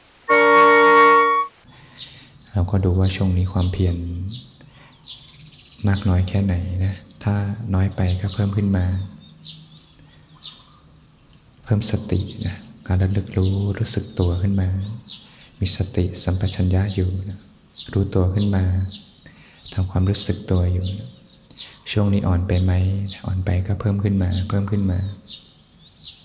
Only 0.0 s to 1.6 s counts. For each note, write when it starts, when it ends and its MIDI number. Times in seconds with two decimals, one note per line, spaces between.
0.30 1.40 62
0.30 1.40 70
0.30 1.40 82
0.30 1.40 85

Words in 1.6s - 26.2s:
เราก็ดูว่าช่วงนี้ความเพียรมากน้อยแค่ไหนนะถ้าน้อยไปก็เพิ่มขึ้นมาเพิ่มสตินะการระลึกรู้รู้สึกตัวขึ้นมามีสติสัมปชัญญะอยู่นะรู้ตัวขึ้นมาทำความรู้สึกตัวอยู่นะช่วงนี้อ่อนไปไหมอ่อนไปก็เพิ่มขึ้นมา เพิ่มขึ้นมา